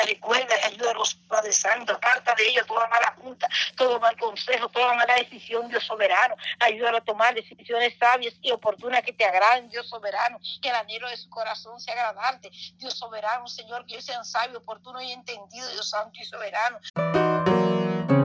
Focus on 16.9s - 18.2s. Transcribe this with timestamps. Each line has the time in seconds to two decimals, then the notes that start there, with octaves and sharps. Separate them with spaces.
16.96 E3 D5
17.14 D#4 F#4 C6 G6
17.46 F#3 A#3
18.08 C#3 C4 C#4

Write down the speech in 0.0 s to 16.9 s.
Recuerda ayúdalos, Padre Santo. Aparta de ellos toda mala punta, todo mal consejo, toda mala decisión, Dios soberano. Ayúdalo a tomar decisiones sabias y oportunas que te agraden, Dios soberano. Que la anhelo de su corazón sea agradarte. Dios soberano, Señor, que ellos sean sabios, oportuno y entendido, Dios santo y soberano.